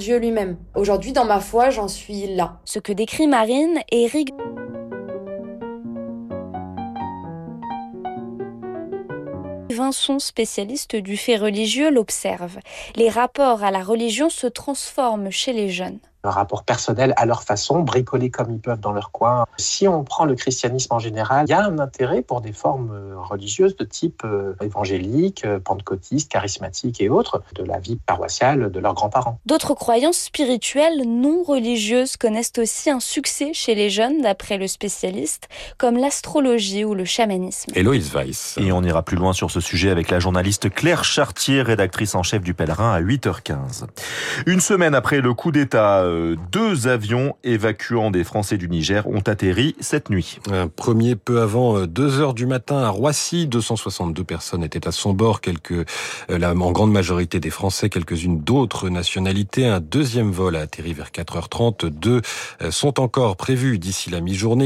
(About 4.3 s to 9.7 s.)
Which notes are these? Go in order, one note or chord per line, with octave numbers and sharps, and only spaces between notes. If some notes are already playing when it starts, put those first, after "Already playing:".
Already playing: C#4
A#4
A#2
B4
A#2
C#5
G3 B4
C#5
G3
D5
A#3
D5
A#3 A#4
A#2
C#5
A#3
F#2 C#5
F#2 F#5
A#3 G5
G5
F#2 A#5
E3
A#3
A#5
A#3 G5
F#3
F#5
A#2
A#2 G4
A#3 F#4
E4
F#3
G4
D3 B4
C#5
F#2
D5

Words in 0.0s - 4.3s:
Dieu lui-même. Aujourd'hui, dans ma foi, j'en suis là. Ce que décrit Marine, Éric